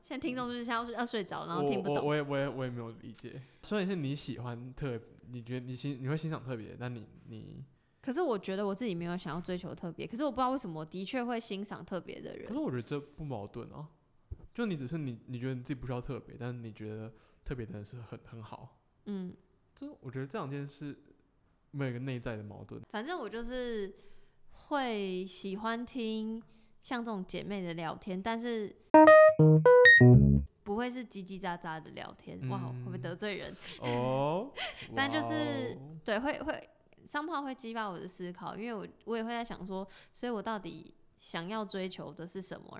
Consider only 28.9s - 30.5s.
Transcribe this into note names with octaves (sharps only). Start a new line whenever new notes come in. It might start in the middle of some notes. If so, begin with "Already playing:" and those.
D#4
D#5
D#3
B4
A#6
B2
C#2